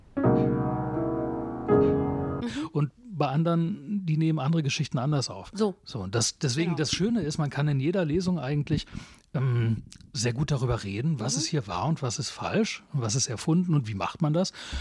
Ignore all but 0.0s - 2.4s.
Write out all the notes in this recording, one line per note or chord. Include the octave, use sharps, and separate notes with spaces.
C#4
C#2 B2 F#3 A#3 D#4
E4
F#1 E2 C#3 G#3 G#4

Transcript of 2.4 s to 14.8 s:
Mhm. Und bei anderen, die nehmen andere Geschichten anders auf. So. So, und das, deswegen genau. das Schöne ist, man kann in jeder Lesung eigentlich ähm, sehr gut darüber reden, was mhm. ist hier wahr und was ist falsch, was ist erfunden und wie macht man das.